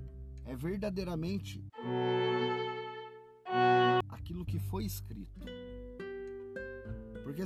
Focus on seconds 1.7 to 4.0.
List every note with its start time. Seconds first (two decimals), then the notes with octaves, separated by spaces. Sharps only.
1.81 B2 F#3 A4
3.50 B2 F#3 F#4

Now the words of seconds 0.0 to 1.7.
é verdadeiramente